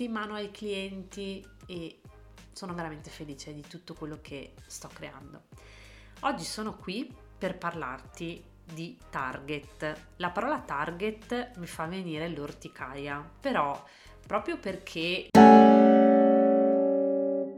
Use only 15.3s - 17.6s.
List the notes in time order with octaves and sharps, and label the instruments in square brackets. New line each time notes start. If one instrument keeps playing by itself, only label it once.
[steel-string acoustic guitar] G3 C#4 [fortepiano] A3 F#5 G#5